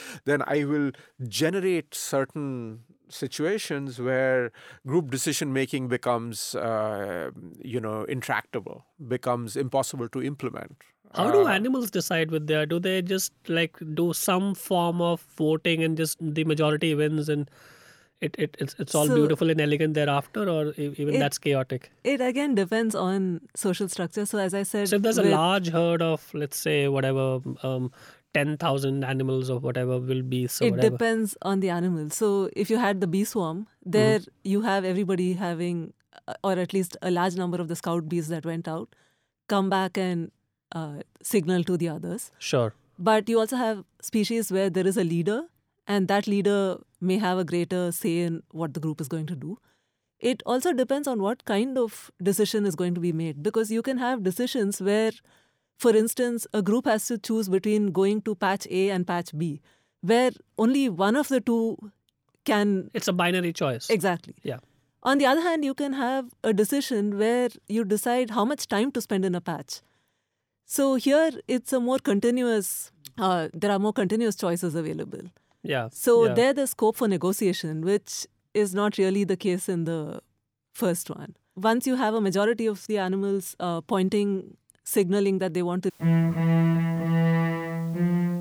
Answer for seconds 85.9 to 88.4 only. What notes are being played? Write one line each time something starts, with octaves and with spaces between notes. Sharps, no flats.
E3
E3
E3
F3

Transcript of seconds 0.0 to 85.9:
then i will generate certain situations where group decision making becomes uh, you know intractable becomes impossible to implement How do Uh, animals decide with their? Do they just like do some form of voting and just the majority wins and it, it it's, it's all So- beautiful and elegant thereafter, or even It- that's chaotic? It again depends on social structure. So as I said, So if there's a large herd of let's say whatever um, ten thousand animals or whatever will be so it whatever. depends on the animal. So if you had the bee swarm, there Mm-hmm. you have everybody having, uh, or at least a large number of the scout bees that went out, come back and uh, signal to the others. Sure. But you also have species where there is a leader, and that leader may have a greater say in what the group is going to do. It also depends on what kind of decision is going to be made because you can have decisions where, for instance, a group has to choose between going to patch A and patch B, where only one of the two can It's a binary choice. exactly. Yeah. On the other hand, you can have a decision where you decide how much time to spend in a patch. So here it's a more continuous, uh, there are more continuous choices available. Yeah. So yeah. there there's scope for negotiation, which is not really the case in the first one. Once you have a majority of the animals uh, pointing, signaling that they want to